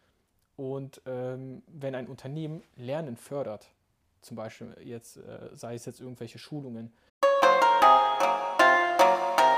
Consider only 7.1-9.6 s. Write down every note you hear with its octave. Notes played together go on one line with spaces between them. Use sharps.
C#5
F#3 A#3 C5
A#4
C3 G#4
F#3 A#3
C3 F4
F#3 A#3
C3 A#4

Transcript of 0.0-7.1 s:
Und ähm, wenn ein Unternehmen Lernen fördert, zum Beispiel jetzt, äh, sei es jetzt irgendwelche Schulungen